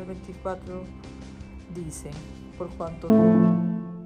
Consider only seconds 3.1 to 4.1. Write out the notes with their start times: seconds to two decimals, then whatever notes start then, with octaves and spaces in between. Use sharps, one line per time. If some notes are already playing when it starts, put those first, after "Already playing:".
Already playing: A2 A3
3.19 F3
3.35 F3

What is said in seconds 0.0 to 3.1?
24 dice, por cuanto